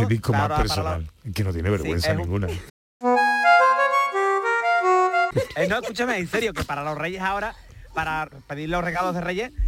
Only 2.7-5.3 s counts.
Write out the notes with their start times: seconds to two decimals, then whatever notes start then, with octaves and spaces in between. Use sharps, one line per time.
3.03 B3
3.16 G#5
3.44 F5
3.60 C5
3.78 C#5
3.92 C#6
4.14 G4
4.43 A#4
4.63 F5
4.82 F#4
5.13 F5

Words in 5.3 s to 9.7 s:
Eh, no, escúchame, en serio, que para los reyes ahora, para pedir los regalos de reyes,